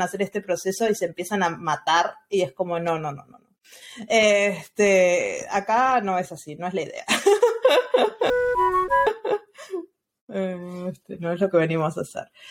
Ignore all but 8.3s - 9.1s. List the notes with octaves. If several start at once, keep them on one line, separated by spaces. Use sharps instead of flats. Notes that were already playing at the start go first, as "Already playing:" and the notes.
Already playing: B4
F#4 B5
C#6
C#5 B5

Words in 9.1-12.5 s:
Este, no es lo que venimos a hacer.